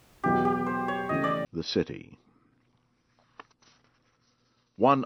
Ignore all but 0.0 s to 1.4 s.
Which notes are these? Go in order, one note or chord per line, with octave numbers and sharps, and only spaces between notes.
E2 B2 F#3 B3 E4 G4
G4
C5
C#5
C#3 E3 A3 C#4 D#5
D5